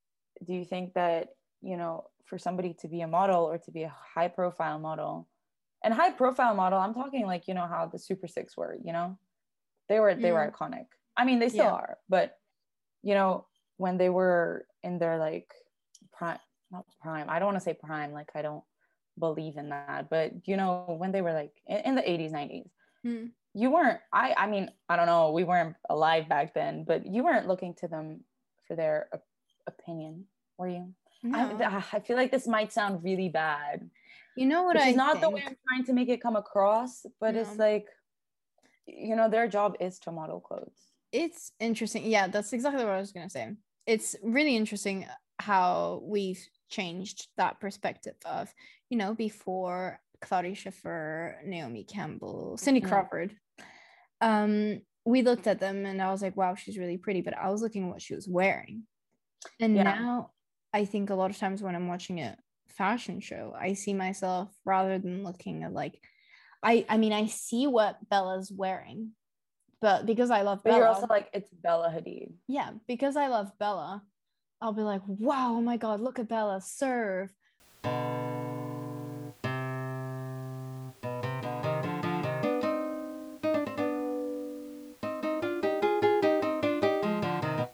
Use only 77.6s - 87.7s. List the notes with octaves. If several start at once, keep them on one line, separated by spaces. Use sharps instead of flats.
B2 D3
C3
B2
C3
B2 D3
C3 D#3
D3 F3
D3 F3
C3 D#3
B3 D4
C4 D#4
D#4
D4
C4
B3 D4
C4 D#4
C4 D#4
D4 F4
D#4 G4
F4 G#4
F4 G#4
D#4 G4
C4 D#4
D4 F4
D#4 G4
F3 G#3
D3 F3
C3 D#3
B2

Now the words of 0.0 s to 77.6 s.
do you think that you know for somebody to be a model or to be a high profile model and high profile model i'm talking like you know how the super six were you know? They were they were mm-hmm. iconic. I mean they still Yeah. are but you know when they were in their like prime not prime i don't want to say prime like i don't believe in that but you know when they were like in, in the 80s 90s Hmm. you weren't i i mean i don't know we weren't alive back then but you weren't looking to them for their op- opinion were you I, No. I feel like this might sound really bad you know what which I not the think? way i'm trying to make it come across but it's like you know their job is to model clothes it's interesting. Yeah, that's exactly what I was gonna say. It's really interesting how we've changed that perspective of, you know, before Claudia Schiffer, Naomi Campbell, Cindy Mm. Crawford. Um, we looked at them and I was like, wow, she's really pretty, but I was looking at what she was wearing. And Yeah. now I think a lot of times when I'm watching a fashion show, I see myself rather than looking at like I I mean I see what Bella's wearing, but because I love But Bella, you're also like, it's Bella Hadid. yeah, because I love Bella, I'll be like, wow, oh my God, look at Bella serve.